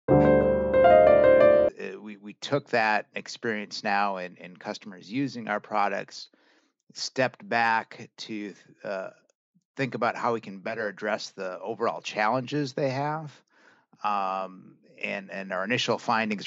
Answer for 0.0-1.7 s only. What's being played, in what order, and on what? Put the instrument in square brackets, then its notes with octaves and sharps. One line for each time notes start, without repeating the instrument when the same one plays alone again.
[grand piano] D2 D3 G3 C5
C5
C5
C5
F5
D#5
D5
C5
D5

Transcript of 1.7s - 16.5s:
uh, we we took that experience now and and customers using our products stepped back to uh, think about how we can better address the overall challenges they have. Um, and and our initial findings